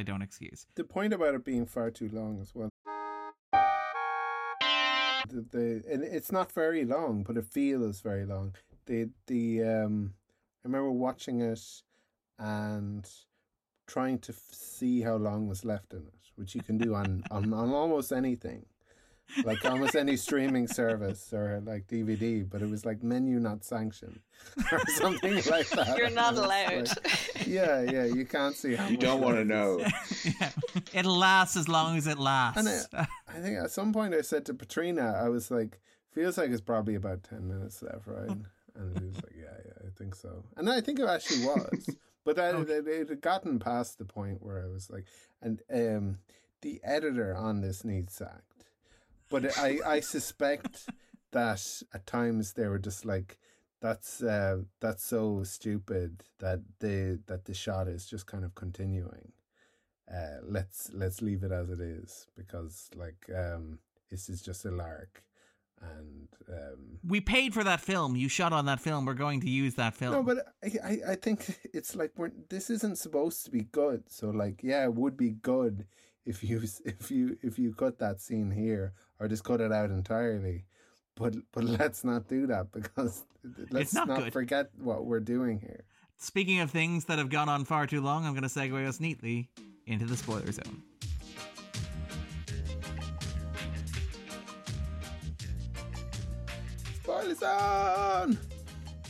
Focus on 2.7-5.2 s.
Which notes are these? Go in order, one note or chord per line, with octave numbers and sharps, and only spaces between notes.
D#4 G#4
D#5 F#5 G5 D6
A#4 G#5 C#6
C4 D4 E5 C6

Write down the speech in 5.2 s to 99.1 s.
the, the and it's not very long, but it feels very long. The the um, I remember watching it and trying to f- see how long was left in it, which you can do on on, on almost anything like almost any streaming service or like DVD, but it was like menu not sanctioned or something like that. You're not allowed. Like, yeah, yeah, you can't see how. You don't want to know. yeah. It lasts as long as it lasts. And I, I think at some point I said to Patrina, I was like, "Feels like it's probably about ten minutes left, right?" And it was like, "Yeah, yeah, I think so." And I think it actually was. But that, okay. it, it had gotten past the point where I was like, and um, the editor on this needs sacked but I, I suspect that at times they were just like, that's uh, that's so stupid that the that the shot is just kind of continuing. Uh, let's let's leave it as it is because like um, this is just a lark and um, we paid for that film. You shot on that film. We're going to use that film. No, but I, I think it's like we're, this isn't supposed to be good. So like, yeah, it would be good if you if you if you cut that scene here or just cut it out entirely. But but let's not do that because let's not, not forget what we're doing here. Speaking of things that have gone on far too long, I'm going to segue us neatly into the spoiler zone. Spoiler.